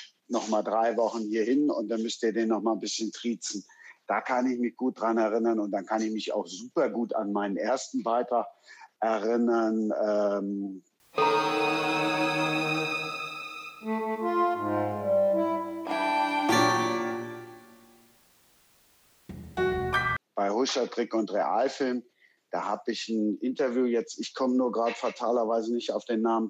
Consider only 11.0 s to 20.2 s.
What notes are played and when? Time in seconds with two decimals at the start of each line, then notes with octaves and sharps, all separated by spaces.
11.18 D#3 A4 C#5 F#5 A#5 D#6 E6
13.84 A3
14.01 A3
14.22 F4
14.55 G#2
15.01 G3
15.33 E4
15.87 E3 G3 D4 G5
16.49 A#2 F#3 F#4 G4 D5
19.29 E2
19.57 D#2 E3 F#4
19.72 E1 D2
19.93 D6 G6 B6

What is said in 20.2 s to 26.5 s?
bei Huscher Trick und Realfilm. Da habe ich ein Interview jetzt, ich komme nur gerade fatalerweise nicht auf den Namen